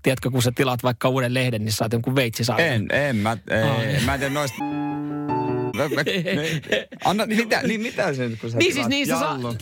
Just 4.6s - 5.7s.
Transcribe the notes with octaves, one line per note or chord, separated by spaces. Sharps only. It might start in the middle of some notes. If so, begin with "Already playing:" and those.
Already playing: D3 D4 G#5
D3
D3
D3
B2 A5
B2